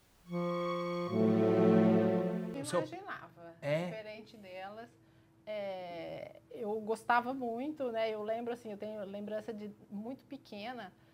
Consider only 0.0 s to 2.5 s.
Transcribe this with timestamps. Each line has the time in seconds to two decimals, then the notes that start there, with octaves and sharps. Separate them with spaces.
0.24 F3 C#6
1.09 A2 F3 F#3 A3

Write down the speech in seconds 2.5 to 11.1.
Eu me imaginava, É? diferente delas. É, eu gostava muito, né? Eu lembro assim, eu tenho lembrança de muito pequena.